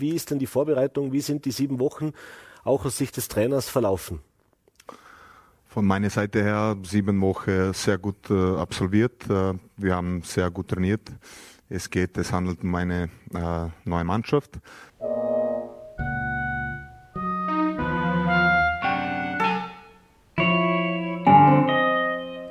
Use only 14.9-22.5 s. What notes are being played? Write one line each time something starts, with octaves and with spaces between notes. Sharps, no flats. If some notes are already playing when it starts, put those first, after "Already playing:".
A#2 B3 G#4 D5 D#5
C#2 A#2 F#5
F#3 D#5
D#4
D#2 E3 F3 B3 B4
F5
F#2 C3 D4 F#5 G5 C#6
F#3 A4 G#5
F3 E4 F4 C#5
G2 D3 G#5
C4
D#5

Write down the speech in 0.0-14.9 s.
Wie ist denn die Vorbereitung? Wie sind die sieben Wochen auch aus Sicht des Trainers verlaufen? Von meiner Seite her sieben Wochen sehr gut äh, absolviert. Äh, wir haben sehr gut trainiert. Es geht, es handelt um eine äh, neue Mannschaft